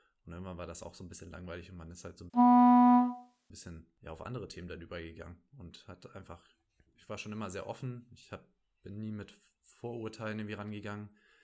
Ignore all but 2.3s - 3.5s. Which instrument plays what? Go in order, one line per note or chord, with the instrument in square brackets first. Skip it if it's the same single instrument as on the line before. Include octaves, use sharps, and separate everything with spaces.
[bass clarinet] B3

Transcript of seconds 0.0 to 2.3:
und irgendwann war das auch so ein bisschen langweilig und man ist halt so ein